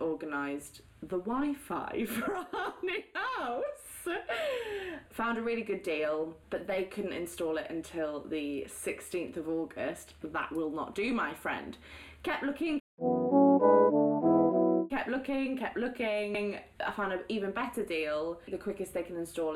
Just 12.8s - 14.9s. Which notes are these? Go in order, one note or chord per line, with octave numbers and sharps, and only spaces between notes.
F#2 E3 B3
A2 F#3 C#4
A2 G#3 D4 G#4 B4
D3 A3 D4
G#2 E3 B3 E4
F#3 B3 E4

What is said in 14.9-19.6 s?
kept looking, kept looking. I found an even better deal. The quickest they can install